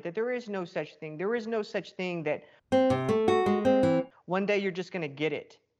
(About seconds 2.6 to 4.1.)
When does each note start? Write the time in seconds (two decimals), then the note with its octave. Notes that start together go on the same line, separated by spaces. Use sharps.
2.72 C4
2.90 C3
3.09 A3
3.28 F#4
3.46 G#3
3.65 C4
3.83 E3